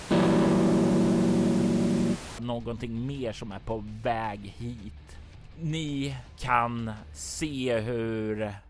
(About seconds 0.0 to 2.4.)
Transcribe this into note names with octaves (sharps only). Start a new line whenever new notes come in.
A#2 E3 F#3 G3